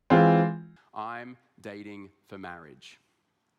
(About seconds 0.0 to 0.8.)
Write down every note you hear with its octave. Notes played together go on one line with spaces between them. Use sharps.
E3 G#3 C4 F4